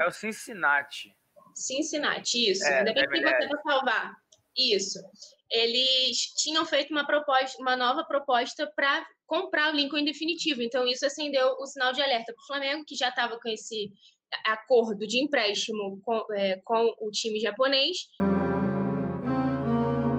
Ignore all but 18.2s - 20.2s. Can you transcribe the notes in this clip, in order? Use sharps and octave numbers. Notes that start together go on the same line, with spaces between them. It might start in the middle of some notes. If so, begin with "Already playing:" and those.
Already playing: F2 C#3 G3
E2 C#3 C4
A#3